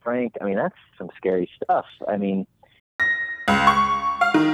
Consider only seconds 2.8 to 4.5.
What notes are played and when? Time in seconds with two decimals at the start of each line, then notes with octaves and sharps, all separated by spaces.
3.00 A#6
3.48 C#2
3.67 C#6
4.21 F5
4.34 D#3